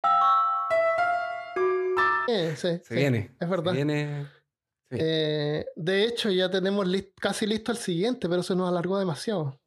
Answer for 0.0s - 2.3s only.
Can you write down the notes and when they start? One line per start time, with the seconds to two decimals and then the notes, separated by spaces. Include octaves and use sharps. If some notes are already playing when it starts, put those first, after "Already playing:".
0.04 F5 G5 E6
0.21 C#6 E6
0.70 E5
0.98 F5
1.56 F#4 D6
1.97 A#5 D6 E6 A6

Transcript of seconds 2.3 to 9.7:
sí. se sí. viene. Es verdad. Se viene. sí. Eh, de hecho, ya tenemos casi listo el siguiente, pero se nos alargó demasiado.